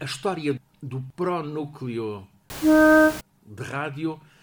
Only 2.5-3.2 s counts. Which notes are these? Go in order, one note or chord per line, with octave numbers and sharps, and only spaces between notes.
D#4